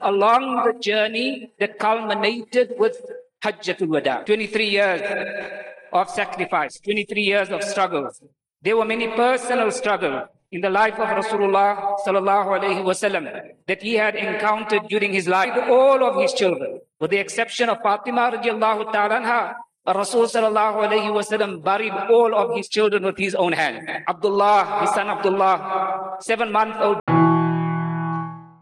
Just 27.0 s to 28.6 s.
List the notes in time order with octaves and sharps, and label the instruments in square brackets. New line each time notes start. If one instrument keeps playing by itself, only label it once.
[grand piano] B2 E3